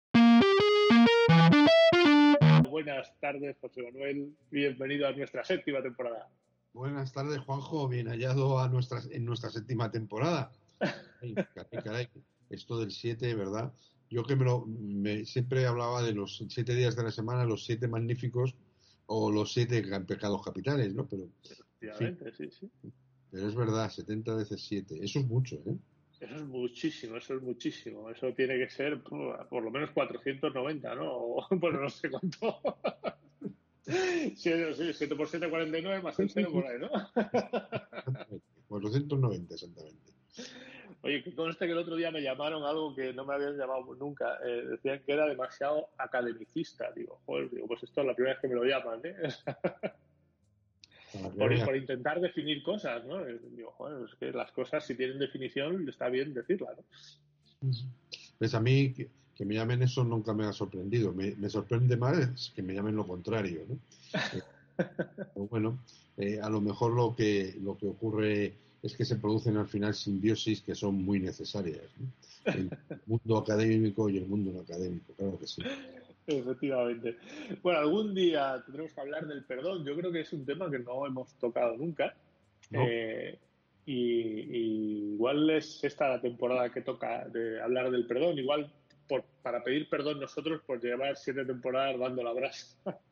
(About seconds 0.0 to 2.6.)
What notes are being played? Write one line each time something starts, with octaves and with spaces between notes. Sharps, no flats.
A#3
G4
G#4
A#3
A#4
E3
D4
E5
F4
D4
D#2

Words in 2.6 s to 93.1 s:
Buenas tardes, José Manuel. Bienvenido a nuestra séptima temporada. Buenas tardes, Juanjo. Bien hallado a nuestra, en nuestra séptima temporada. Esto del siete, ¿verdad? Yo que me lo, me, siempre hablaba de los siete días de la semana, los siete magníficos o los siete pecados capitales, ¿no? Pero, Efectivamente, sí, sí. Pero es verdad, 70 veces 7. Eso es mucho, ¿eh? Eso es muchísimo, eso es muchísimo. Eso tiene que ser por, lo menos 490, ¿no? O, bueno, no sé cuánto. 7, por 7, 49 más el 0 por ahí, ¿no? 490, exactamente. Oye, que conste que el otro día me llamaron algo que no me habían llamado nunca. Eh, decían que era demasiado academicista. Digo, joder, digo, pues esto es la primera vez que me lo llaman, ¿eh? Por, intentar definir cosas, ¿no? Digo, joder, es que las cosas si tienen definición está bien decirlas, ¿no? Pues a mí que, me llamen eso nunca me ha sorprendido. Me, sorprende más que me llamen lo contrario, ¿no? bueno, eh, a lo mejor lo que, lo que ocurre es que se producen al final simbiosis que son muy necesarias. ¿no? El mundo académico y el mundo no académico, claro que sí. Efectivamente. Bueno, algún día tendremos que hablar del perdón. Yo creo que es un tema que no hemos tocado nunca. Eh, y, igual es esta la temporada que toca de hablar del perdón. Igual por, para pedir perdón nosotros por llevar siete temporadas dando la brasa.